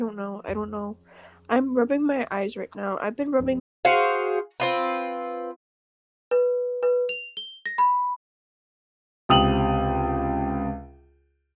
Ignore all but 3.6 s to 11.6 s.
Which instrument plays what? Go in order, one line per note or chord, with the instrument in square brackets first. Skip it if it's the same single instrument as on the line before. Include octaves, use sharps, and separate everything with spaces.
[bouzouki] F#4 G#4 C5 F5
C4 F4 B4
[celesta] B4
B4
F7
G7
A#6
B5
[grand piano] C#2 C3 G5 D#6 F7 F#7